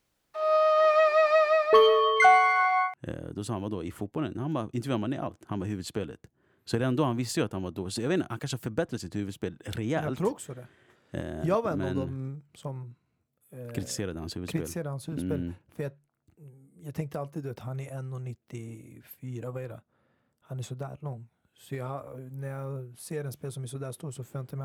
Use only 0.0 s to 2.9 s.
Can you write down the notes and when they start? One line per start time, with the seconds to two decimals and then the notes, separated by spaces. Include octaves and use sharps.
0.39 D#5
1.73 A4 C#6 G7
2.20 F#5 C#6 F#6 C7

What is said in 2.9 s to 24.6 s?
eh, Då sa han vadå, i fotbollen? Han bara, intervjuade man i allt, han var huvudspelet Så redan då han visste ju att han var dålig Så jag vet inte, han kanske har förbättrat sitt huvudspel rejält Jag tror också det. eh, Jag var en av dem som eh, Kritiserade hans huvudspel kritiserade hans huvudspel. Mm. För jag, jag tänkte alltid att han är 1,94, vad är det? Han är sådär lång. Så jag, när jag ser en spel som är sådär stor så förväntar jag mig